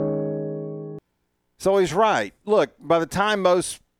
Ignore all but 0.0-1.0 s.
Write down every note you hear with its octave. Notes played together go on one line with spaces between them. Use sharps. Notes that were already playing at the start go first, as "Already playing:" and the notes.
Already playing: D#3 G#3 C#4 C#5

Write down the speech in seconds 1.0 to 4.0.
So he's right. Look, by the time most